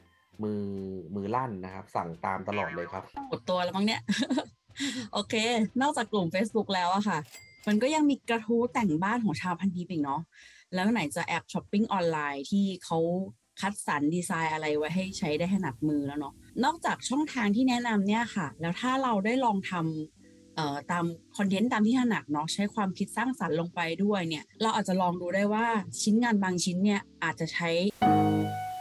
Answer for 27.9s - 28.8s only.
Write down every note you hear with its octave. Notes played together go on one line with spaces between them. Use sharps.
G#2 D#3 F#5